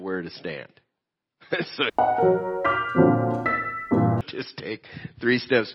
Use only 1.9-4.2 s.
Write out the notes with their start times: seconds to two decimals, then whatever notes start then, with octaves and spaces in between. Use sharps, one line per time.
1.98 D#5 F#5
2.18 F#3 A#4
2.65 D6 F6 G6 B6
2.95 A#2 D3 F3 F#3 C4
3.46 E6 A6 B6
3.91 G2 A#2 E3